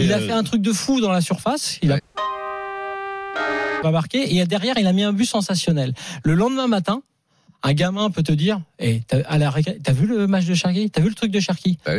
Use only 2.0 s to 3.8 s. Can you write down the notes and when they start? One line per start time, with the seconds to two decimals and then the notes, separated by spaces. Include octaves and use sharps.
2.17 G4 D#5 C6 D#6
3.36 D4 D#4 G#4 E5 F5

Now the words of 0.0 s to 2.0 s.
Il a euh, fait un truc de fou dans la surface, il n'a Ouais.